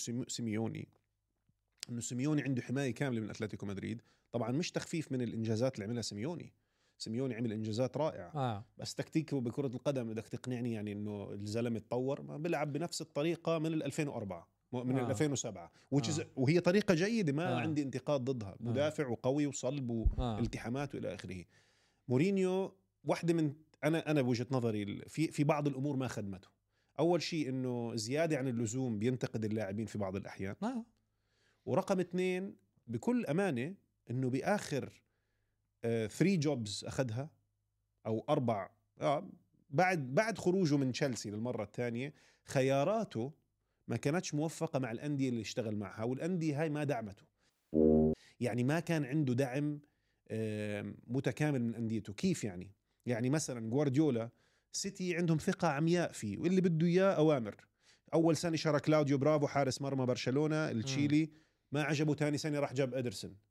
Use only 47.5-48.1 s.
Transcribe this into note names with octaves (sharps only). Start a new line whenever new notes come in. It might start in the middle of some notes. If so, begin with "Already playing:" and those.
D#2